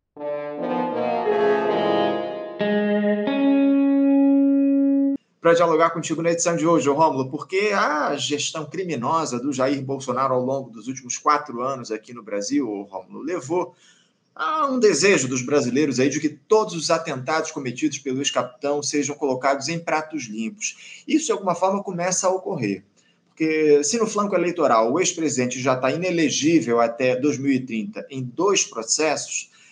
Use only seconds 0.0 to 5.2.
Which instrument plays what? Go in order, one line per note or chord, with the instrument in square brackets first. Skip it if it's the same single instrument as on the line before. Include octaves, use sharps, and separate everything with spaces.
[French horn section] D3
D#3 F3 B3
B2 A#3
C#3 F3 A3 G#4
G2 C3 E3 G#3 F4 A#4
[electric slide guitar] G#3
C#4